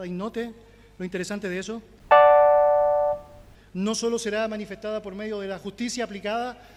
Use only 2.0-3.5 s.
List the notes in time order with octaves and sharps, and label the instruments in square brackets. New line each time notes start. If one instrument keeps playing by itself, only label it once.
[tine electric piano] D5 F#5 A5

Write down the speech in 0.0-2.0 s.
Y note lo interesante de eso,